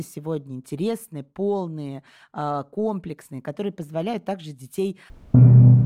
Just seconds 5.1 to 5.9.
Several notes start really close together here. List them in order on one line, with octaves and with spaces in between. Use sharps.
B2 G3 D#3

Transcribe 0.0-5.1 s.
сегодня интересные, полные, комплексные, которые позволяют также детей